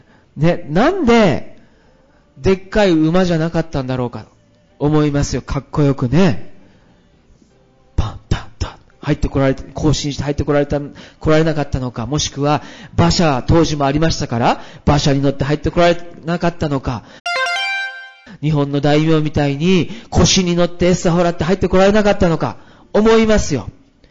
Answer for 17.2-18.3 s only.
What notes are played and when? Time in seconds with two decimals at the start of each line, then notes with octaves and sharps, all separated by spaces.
17.26 F5
17.36 C5
17.46 F5
17.56 G5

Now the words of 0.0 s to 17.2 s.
ね、なんで、でっかい馬じゃなかったんだろうか、思いますよ。かっこよくね。入ってこられ、更新して入ってこられた、来られなかったのか、もしくは、馬車当時もありましたから、馬車に乗って入ってこられなかったのか、